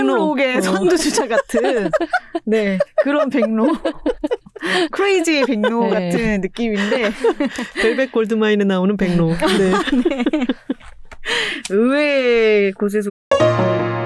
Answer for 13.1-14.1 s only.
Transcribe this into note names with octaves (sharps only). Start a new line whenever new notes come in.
C#5
A#2 D#5
F#3
A#2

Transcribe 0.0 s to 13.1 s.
글램록의 어. 선두주자 같은, 네, 그런 백로. crazy의 백로 네. 같은 느낌인데, 벨벳 골드마인에 나오는 백로. 네. 의외의 곳에서